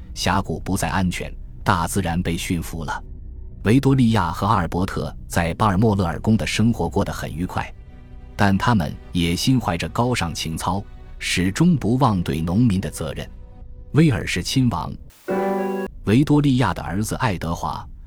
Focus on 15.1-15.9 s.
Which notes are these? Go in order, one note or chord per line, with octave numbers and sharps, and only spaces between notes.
G3 B3 F#4 D5
C#5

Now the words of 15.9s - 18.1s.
维多利亚的儿子爱德华